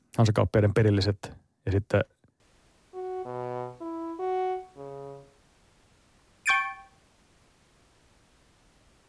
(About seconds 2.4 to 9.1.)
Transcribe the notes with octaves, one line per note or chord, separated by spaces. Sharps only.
F#4
B2
E4
F#4
C#3
G5 C#6 G6 A6 D7 D#7